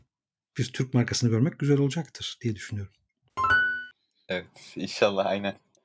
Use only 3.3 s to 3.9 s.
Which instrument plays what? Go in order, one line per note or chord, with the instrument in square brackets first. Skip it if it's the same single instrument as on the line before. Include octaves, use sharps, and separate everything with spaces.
[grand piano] C6
E6
F#6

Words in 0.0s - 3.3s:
bir Türk markasını görmek güzel olacaktır diye düşünüyorum.